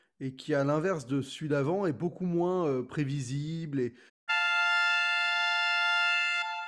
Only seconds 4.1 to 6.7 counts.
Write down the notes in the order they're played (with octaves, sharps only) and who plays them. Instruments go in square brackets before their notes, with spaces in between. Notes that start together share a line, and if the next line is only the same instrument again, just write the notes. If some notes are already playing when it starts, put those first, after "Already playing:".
[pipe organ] F5 A5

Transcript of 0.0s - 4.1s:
et qui, à l'inverse de celui d'avant, est beaucoup moins euh, prévisible et,